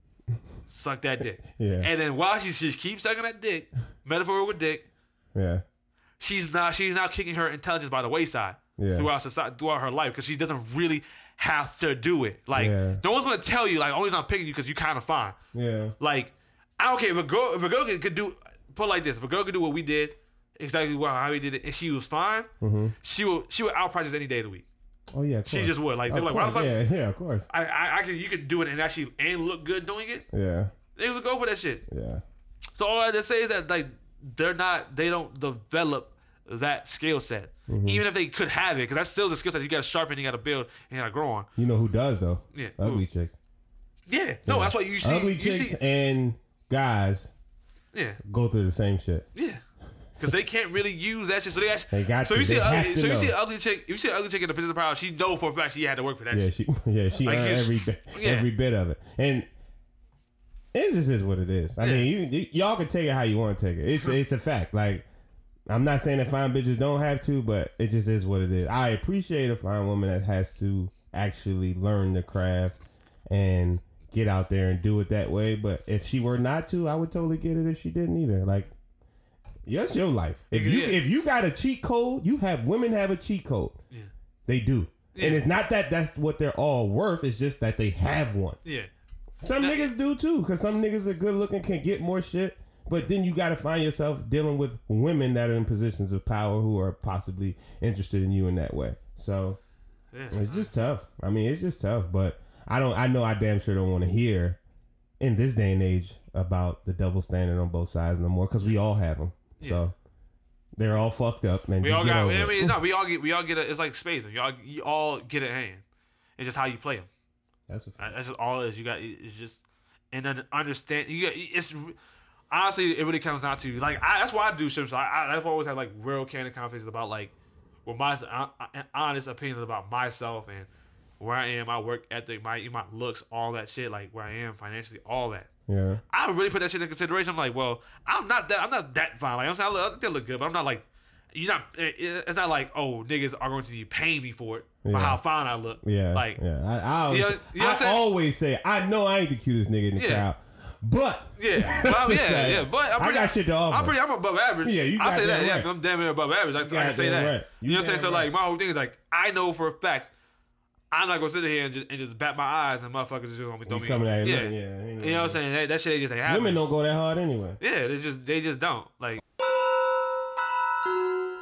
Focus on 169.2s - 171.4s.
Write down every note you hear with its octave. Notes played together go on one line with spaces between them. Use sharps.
C5 A#5 B5 E6 F#6
A#5 B5 E6 F#6
F#4 F6